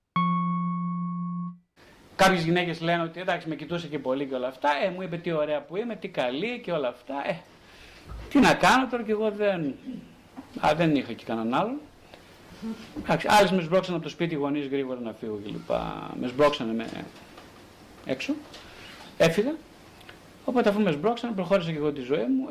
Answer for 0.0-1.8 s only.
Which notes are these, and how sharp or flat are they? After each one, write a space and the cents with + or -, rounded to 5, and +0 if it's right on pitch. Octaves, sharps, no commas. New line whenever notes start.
F3 +0 C#6 -10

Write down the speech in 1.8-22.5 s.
Κάποιες γυναίκες λένε ότι εντάξει με κοιτούσε και πολύ και όλα αυτά. Ε, μου είπε τι ωραία που είμαι, τι καλή και όλα αυτά. Ε, τι να κάνω τώρα και εγώ δεν. Α, δεν είχα και κανέναν άλλον. Άλλες με σμπρώξαν από το σπίτι γονείς γρήγορα να φύγω κλπ. Με σμπρώξανε με έξω. Έφυγα. Οπότε αφού με σμπρώξαν, προχώρησα και εγώ τη ζωή μου.